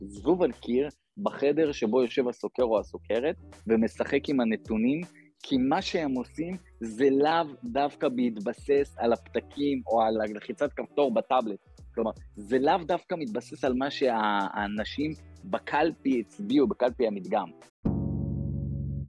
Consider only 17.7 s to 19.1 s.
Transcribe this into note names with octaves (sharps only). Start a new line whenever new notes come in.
C#2 F#2 A2